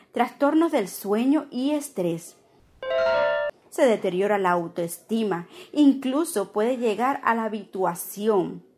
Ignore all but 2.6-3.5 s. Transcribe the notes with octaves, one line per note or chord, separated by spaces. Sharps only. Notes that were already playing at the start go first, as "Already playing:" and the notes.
C5
E5
F6
A#5
D5